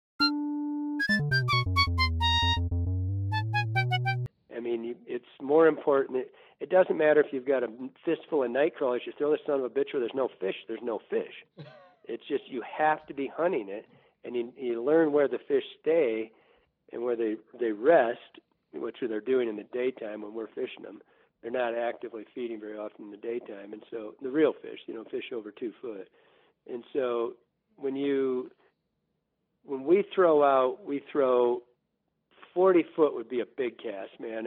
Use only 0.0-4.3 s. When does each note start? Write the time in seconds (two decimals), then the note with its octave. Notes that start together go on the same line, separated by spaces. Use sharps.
0.20 D4 F6
1.00 G#6
1.08 G#3 A6
1.19 D3
1.31 C3 G6
1.42 B2
1.48 D6
1.53 B2 C#6
1.66 F#2
1.76 F2 C#6
1.87 F2
1.98 E2 C6
2.20 A#5
2.42 F2
2.56 F2
2.71 F2
2.86 F#2
3.09 G2
3.31 G#2 A5
3.42 A2
3.53 A#2 G#5
3.65 A2
3.75 B2 G5
3.91 F#5
4.05 G5